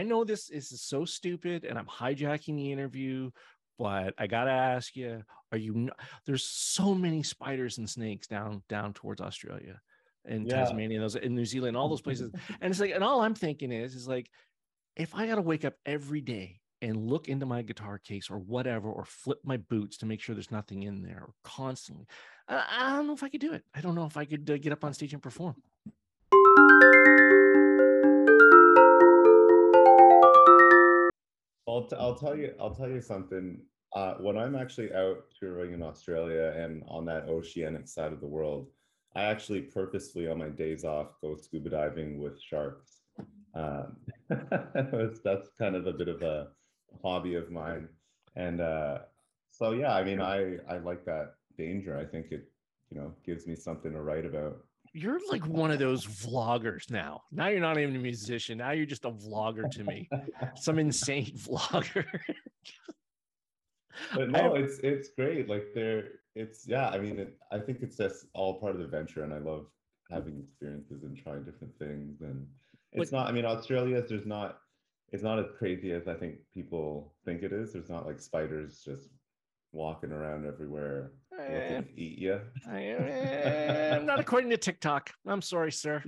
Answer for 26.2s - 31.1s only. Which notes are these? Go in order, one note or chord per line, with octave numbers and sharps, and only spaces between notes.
G4 C6
E6
D4 F6
G6
C5 A6
C7
D4 A#6
A6
G4
D4
C5
D4
A4 G6
F6
F4 E6
C5 A#5
F4
A4
F4
C5 A5
G5
F4 G5
F5
C5 D6
D6
F4 E6
A#6
F4 A6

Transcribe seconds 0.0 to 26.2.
know this is so stupid and i'm hijacking the interview but i gotta ask you are you there's so many spiders and snakes down down towards australia and yeah. tasmania those in new zealand all those places and it's like and all i'm thinking is is like if i gotta wake up every day and look into my guitar case or whatever, or flip my boots to make sure there's nothing in there or constantly. I, I don't know if I could do it. I don't know if I could uh, get up on stage and perform.